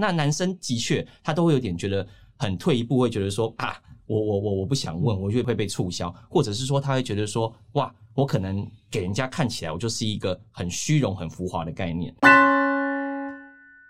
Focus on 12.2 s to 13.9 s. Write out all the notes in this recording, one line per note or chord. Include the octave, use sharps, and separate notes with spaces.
C#4 C6 F#6 A6 B6 E7